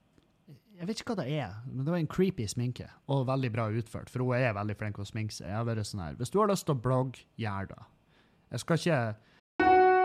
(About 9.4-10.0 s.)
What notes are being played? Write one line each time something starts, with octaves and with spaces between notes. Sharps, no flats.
F#4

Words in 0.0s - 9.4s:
jeg vet ikke hva det er, men det var en creepy sminke. Og veldig bra utført, for hun er veldig flink til å sminke seg. Jeg har vært sånn her, Hvis du har lyst til å blogge, gjør det. Jeg skal ikke